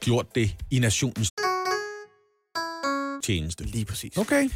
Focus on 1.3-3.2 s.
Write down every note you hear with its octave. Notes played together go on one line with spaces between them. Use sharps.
G#4
F#4
F#4
G#4
E4
C#4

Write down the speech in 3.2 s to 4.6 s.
tjeneste. Lige præcis. Okay.